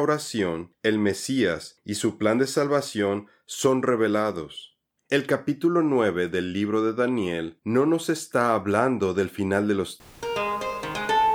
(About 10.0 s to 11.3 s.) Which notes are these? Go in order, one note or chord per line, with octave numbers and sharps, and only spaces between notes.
A#4
G#3
C5
D#3
G#3
A4